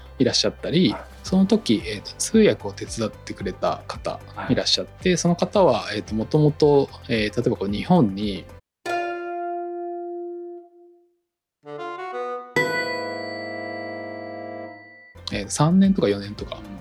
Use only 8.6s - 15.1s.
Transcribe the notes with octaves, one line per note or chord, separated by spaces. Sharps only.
F4 F5
D3
F4
F#4
B3
G#2 A#3 E4 B4 B6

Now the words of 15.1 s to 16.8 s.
えー3年とか4年とか